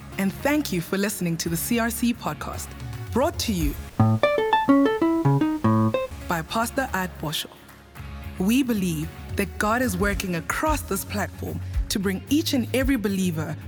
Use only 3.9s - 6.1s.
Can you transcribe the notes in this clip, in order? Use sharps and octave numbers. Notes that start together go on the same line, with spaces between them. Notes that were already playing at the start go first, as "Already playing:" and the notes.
A2
D5
A4
A5
C#4
A4
E4
C#3
D#4
A2
C5